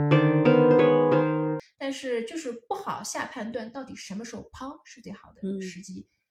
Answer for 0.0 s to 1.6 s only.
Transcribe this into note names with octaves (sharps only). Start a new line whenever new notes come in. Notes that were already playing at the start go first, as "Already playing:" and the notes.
Already playing: D3
D#3 C5 D5
B3 A#4 C5
C5
G#3 B4 C#5
D#3 A#4 C5